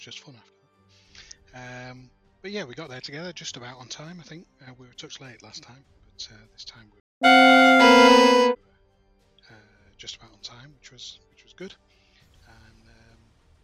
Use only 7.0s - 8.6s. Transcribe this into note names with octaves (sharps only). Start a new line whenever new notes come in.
C4 F5 F#5
A#3 B3 B4